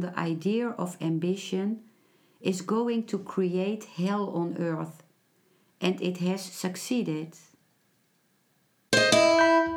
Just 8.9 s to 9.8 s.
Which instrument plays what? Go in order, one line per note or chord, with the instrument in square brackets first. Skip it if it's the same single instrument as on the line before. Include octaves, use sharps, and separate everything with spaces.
[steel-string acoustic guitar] C5 D#5
[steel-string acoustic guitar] E4 [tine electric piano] D#5
[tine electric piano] B5 G6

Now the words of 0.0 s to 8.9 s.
the idea of ambition is going to create hell on earth, and it has succeeded.